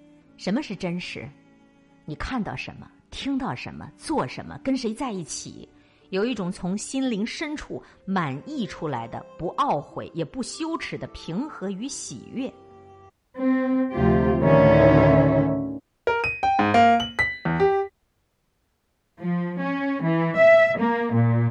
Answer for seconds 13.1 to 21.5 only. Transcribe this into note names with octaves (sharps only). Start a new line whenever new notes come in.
C4
D2 C3 F3 F4 G4
D2 A2 D3 D#3 C#4 E5
A#4
D#7
G5
G#2
A#3
F#7
B6
E2
G4
F3
C#4
E3
E5
A#3
A#2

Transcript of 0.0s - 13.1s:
什么是真实？你看到什么，听到什么，做什么，跟谁在一起，有一种从心灵深处满溢出来的不懊悔也不羞耻的平和与喜悦。